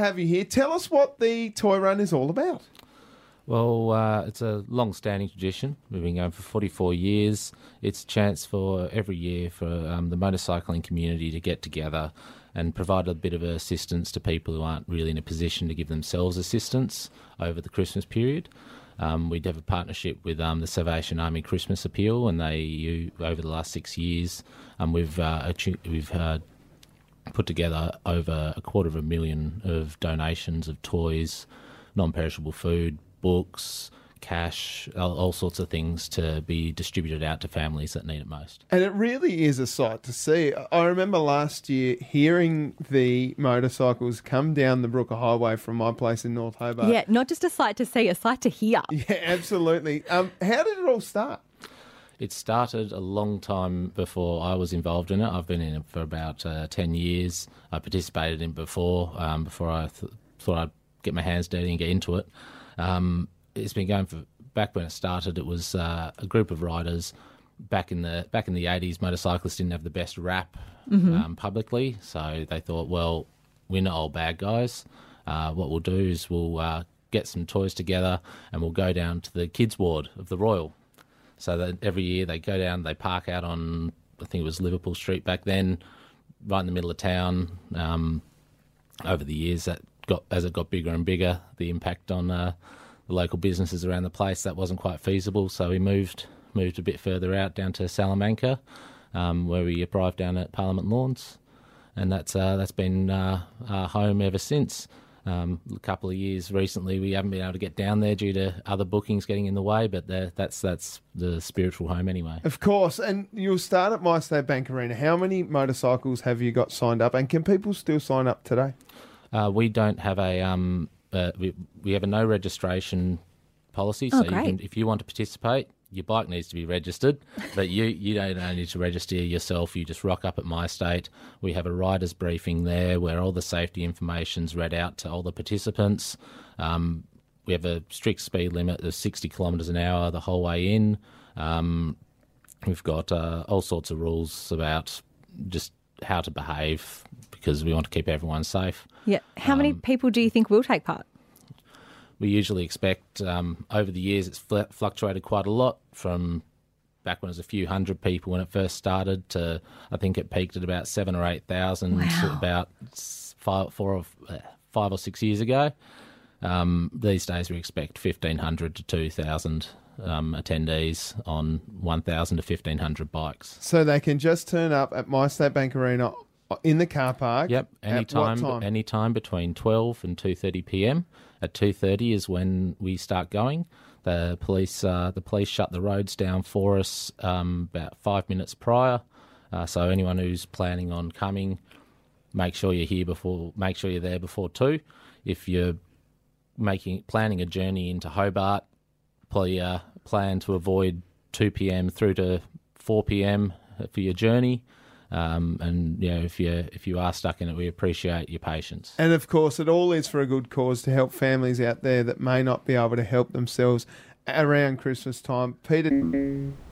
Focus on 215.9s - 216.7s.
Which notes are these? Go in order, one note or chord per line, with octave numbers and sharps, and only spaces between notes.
C#3
E2
C#3